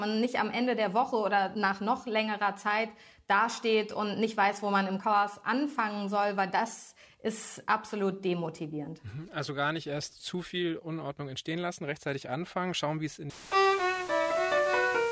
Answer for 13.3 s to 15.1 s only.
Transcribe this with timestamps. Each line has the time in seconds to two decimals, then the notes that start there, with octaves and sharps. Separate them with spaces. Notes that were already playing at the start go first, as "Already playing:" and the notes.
13.52 G4
13.80 F#4
14.09 E4 D5
14.30 E5
14.37 F#4
14.52 D5
14.66 F#4
14.73 B4
14.94 A#4